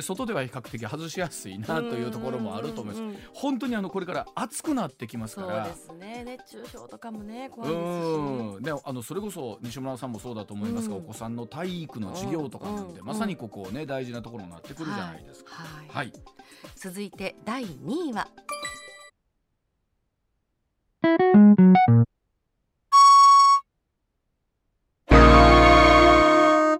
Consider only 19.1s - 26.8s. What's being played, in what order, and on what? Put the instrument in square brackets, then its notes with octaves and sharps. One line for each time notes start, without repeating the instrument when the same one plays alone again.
[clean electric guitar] E4
F#4
G#3
F#3
F#5
A#2
[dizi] C#6
[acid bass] A#1 [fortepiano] C#3 A#3 D#6 [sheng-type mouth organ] D#4 [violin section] F4 C#6